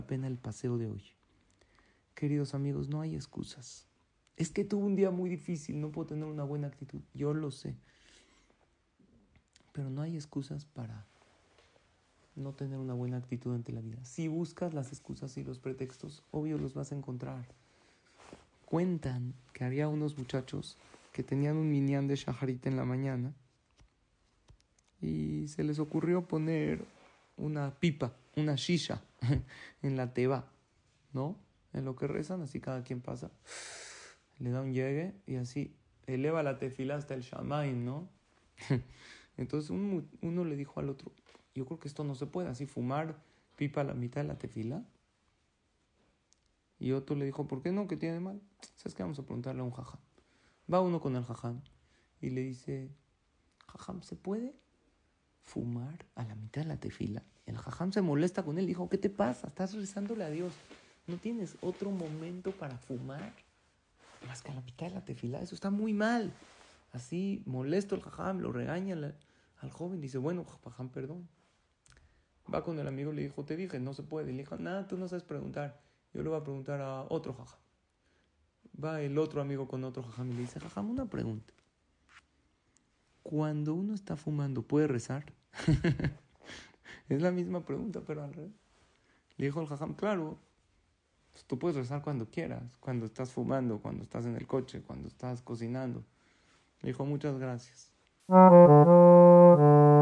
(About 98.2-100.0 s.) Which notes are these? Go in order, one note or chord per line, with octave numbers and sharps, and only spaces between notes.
F#3
F3
D3
F3
D3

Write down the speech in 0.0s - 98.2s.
pena el paseo de hoy. Queridos amigos, no hay excusas. Es que tuve un día muy difícil, no puedo tener una buena actitud. Yo lo sé. Pero no hay excusas para no tener una buena actitud ante la vida. Si buscas las excusas y los pretextos, obvio los vas a encontrar. Cuentan que había unos muchachos que tenían un minián de shaharit en la mañana y se les ocurrió poner una pipa, una shisha en la teba, ¿no? En lo que rezan, así cada quien pasa, le da un llegue y así eleva la tefila hasta el shamain, ¿no? Entonces uno, le dijo al otro, yo creo que esto no se puede, así fumar pipa a la mitad de la tefila. Y otro le dijo, ¿por qué no? ¿Qué tiene mal? ¿Sabes qué? Vamos a preguntarle a un jajam. Va uno con el jajam y le dice, jajam, ¿se puede fumar a la mitad de la tefila? El jajam se molesta con él, dijo, ¿qué te pasa? Estás rezándole a Dios. ¿No tienes otro momento para fumar más que a la mitad de la tefila? Eso está muy mal. Así molesto el jajam, lo regaña al joven, dice, bueno, jajam, perdón. Va con el amigo, le dijo, te dije, no se puede. Le dijo, nada, tú no sabes preguntar. Yo le voy a preguntar a otro jajam. Va el otro amigo con otro jajam y le dice, jajam, una pregunta. Cuando uno está fumando, ¿puede rezar? es la misma pregunta, pero al revés. Le dijo el jajam, claro, pues tú puedes rezar cuando quieras, cuando estás fumando, cuando estás en el coche, cuando estás cocinando. Le dijo, muchas gracias.